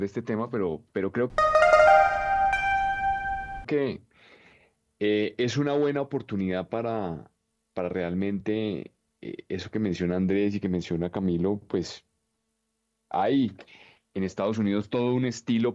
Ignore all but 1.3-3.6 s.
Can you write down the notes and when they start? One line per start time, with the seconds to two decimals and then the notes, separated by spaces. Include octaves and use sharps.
1.38 D#5
1.55 D#5
1.62 F5
1.73 D#5
1.79 F5
1.87 G5
2.53 G5